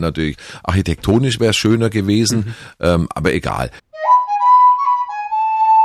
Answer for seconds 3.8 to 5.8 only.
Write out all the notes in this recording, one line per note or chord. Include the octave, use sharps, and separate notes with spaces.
D#5
B5
G#5
B5
C#6
B5
G#5
A5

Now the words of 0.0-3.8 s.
Natürlich architektonisch wäre es schöner gewesen, mhm. ähm, aber egal.